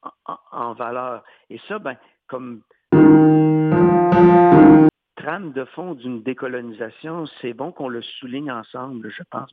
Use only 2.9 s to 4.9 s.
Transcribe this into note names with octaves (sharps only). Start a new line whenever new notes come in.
D#3
F3
F3
D#3